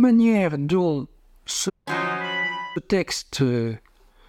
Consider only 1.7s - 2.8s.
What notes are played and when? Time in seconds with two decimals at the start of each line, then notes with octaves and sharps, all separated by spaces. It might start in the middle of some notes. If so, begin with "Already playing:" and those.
1.87 F3 F#3 C#4 D#4 C5
2.21 B5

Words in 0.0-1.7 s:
manière dont ce